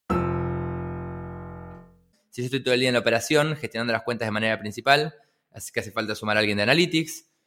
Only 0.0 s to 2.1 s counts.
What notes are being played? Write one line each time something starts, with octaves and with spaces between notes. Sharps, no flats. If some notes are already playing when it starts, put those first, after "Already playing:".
F1 F3 E6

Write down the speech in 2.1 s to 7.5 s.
si yo estoy todo el día en la operación, gestionando las cuentas de manera principal, así que hace falta sumar a alguien de Analytics,